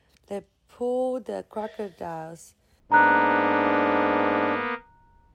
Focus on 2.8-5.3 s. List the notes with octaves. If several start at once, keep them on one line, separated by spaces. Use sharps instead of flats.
G#2 A#3 B3 D4 A#5 F#6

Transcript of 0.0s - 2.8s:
They pulled the crocodiles